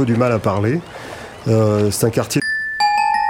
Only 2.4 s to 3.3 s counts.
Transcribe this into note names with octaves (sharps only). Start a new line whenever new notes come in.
A6
G#5
A5
A#6